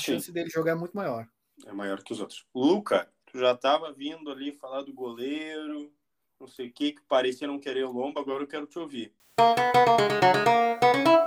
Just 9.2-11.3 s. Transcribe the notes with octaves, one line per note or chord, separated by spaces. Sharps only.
A#3
B3
B3
A#3
G#3
G#3
F#3
G#3
A#3
B3
C#4
E4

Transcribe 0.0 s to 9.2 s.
chance dele jogar é muito maior. É maior que os outros. Luca, já estava vindo ali falar do goleiro, não sei o que, que parecia não querer o lombo, agora eu quero te ouvir.